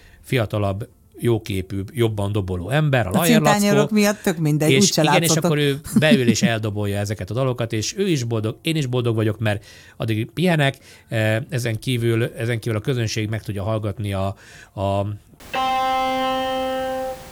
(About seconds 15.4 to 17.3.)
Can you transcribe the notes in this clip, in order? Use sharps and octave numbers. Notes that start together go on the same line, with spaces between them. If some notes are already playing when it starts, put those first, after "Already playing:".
C5 G5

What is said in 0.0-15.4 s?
fiatalabb jóképű, jobban doboló ember, a, a Lajer miatt tök mindegy, és igen, és akkor ő beül és eldobolja ezeket a dalokat, és ő is boldog, én is boldog vagyok, mert addig pihenek, ezen kívül, ezen kívül a közönség meg tudja hallgatni a, a